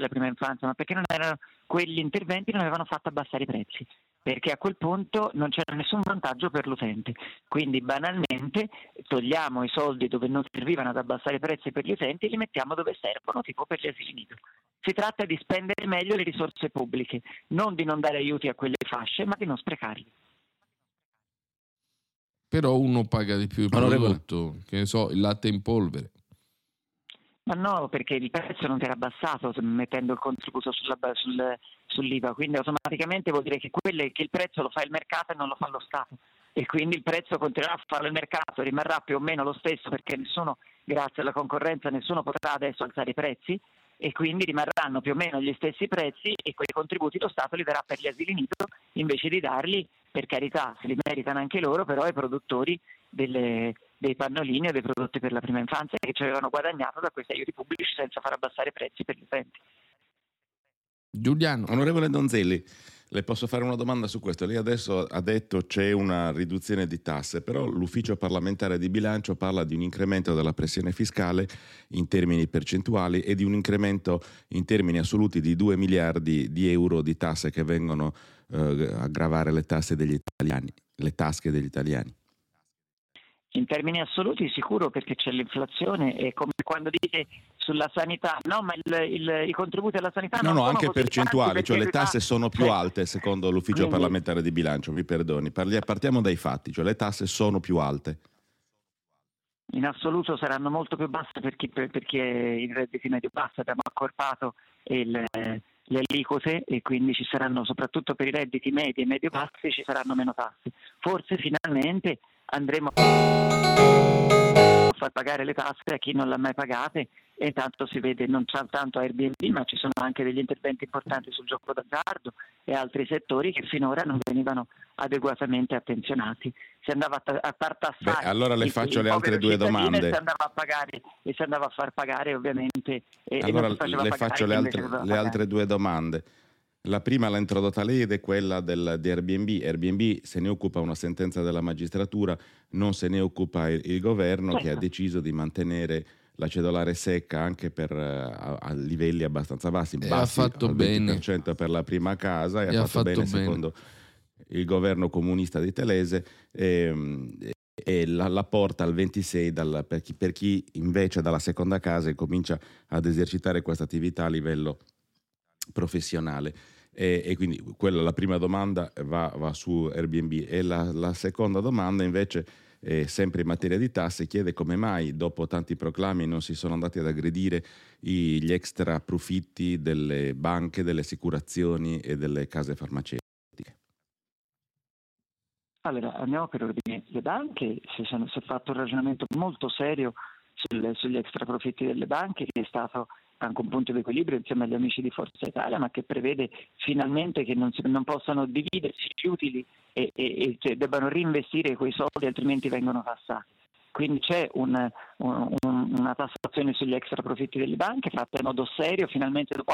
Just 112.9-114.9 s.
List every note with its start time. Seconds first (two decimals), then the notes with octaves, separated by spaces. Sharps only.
112.97 D#2 D#3 G#3 F#4 B4
113.51 D#4
113.64 F#4
113.77 D#2 C#3 F#3 D#4 G#4
114.30 D#4 G#4
114.56 G#2 D#3 G#3 F#4